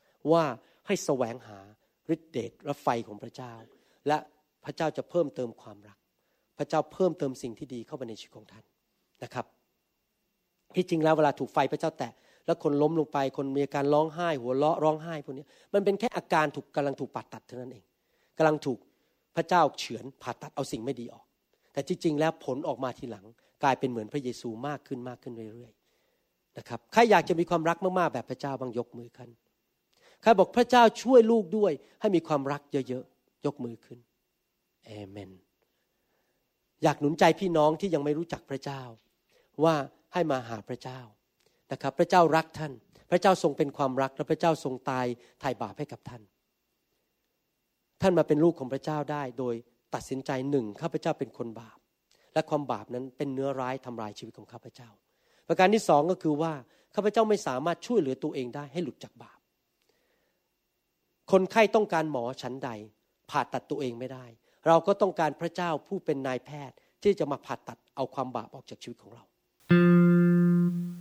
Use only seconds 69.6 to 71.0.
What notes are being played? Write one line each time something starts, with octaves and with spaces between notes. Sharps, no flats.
F3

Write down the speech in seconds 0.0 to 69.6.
ว่าให้แสวงหาฤทธิเดชและไฟของพระเจ้าและพระเจ้าจะเพิ่มเติมความรักพระเจ้าเพิ่มเติมสิ่งที่ดีเข้าไปในชีวิตของท่านนะครับที่จริงแล้วเวลาถูกไฟพระเจ้าแตะแล้วคนล้มลงไปคนมีอาการร้องไห้ หัวเราะร้องไห้พวกนี้มันเป็นแค่อาการถูกกำลังถูกปัดตัดเท่านั้นเองกำลังถูกพระเจ้าเฉือนผ่าตัดเอาสิ่งไม่ดีออกแต่ที่จริงแล้วผลออกมาทีหลังกลายเป็นเหมือนพระเยซูมากขึ้นมากขึ้นเรื่อยๆนะครับใครอยากจะมีความรักมากๆแบบพระเจ้าบางยกมือขึ้นใครบอกพระเจ้าช่วยลูกด้วย ให้มีความรักเยอะๆยกมือขึ้นเอเมนอยากหนุนใจพี่น้องที่ยังไม่รู้จักพระเจ้าว่าให้มาหาพระเจ้านะครับ พระเจ้ารักท่านพระเจ้าทรงเป็นความรักและพระเจ้าทรงตายไถ่บาปให้กับท่านท่านมาเป็นลูกของพระเจ้าได้ โดยตัดสินใจหนึ่งข้าพเจ้าเป็นคนบาปและความบาปนั้นเป็นเนื้อร้ายทำลายชีวิตของข้าพเจ้าประการที่สองก็คือว่าข้าพเจ้าไม่สามารถช่วยเหลือตัวเองได้ให้หลุดจากบาปคนไข้ต้องการหมอชั้นใดผ่าตัดตัวเองไม่ได้เราก็ต้องการพระเจ้าผู้เป็นนายแพทย์ที่จะมาผ่าตัดเอาความบาปออกจากชีวิตของเรา